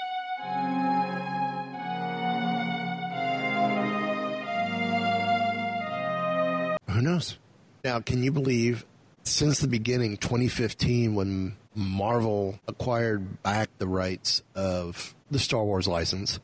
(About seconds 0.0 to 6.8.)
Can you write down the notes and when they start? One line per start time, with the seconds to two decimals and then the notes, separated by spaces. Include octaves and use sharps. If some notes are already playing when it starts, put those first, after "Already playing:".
Already playing: F#5
0.40 C#3 F#3 C4 G#5
1.76 C#3 F3 A#3 F#5
3.12 C3 D#3 G#3 C4 F5
3.80 D#5
4.47 G#2 F#3 A#3 F5
5.84 C3 F3 C4 D#5